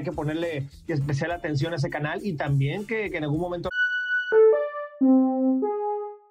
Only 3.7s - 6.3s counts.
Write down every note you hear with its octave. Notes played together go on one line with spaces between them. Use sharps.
F#6
A4
D5
C4
G#4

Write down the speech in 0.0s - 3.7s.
hay que ponerle especial atención a ese canal y también que, que en algún momento